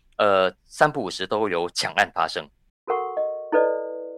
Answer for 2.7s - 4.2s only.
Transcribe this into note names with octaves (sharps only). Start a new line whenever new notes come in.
F#4 A4 A#4 F#5 C#6
D#5
E4 A4 B4 D5 D#5